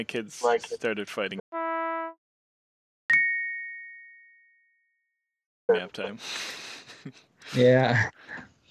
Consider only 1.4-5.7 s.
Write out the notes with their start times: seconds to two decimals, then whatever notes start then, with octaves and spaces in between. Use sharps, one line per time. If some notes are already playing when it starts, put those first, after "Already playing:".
1.53 E4
3.10 A#6 C#7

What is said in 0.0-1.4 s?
kids started fighting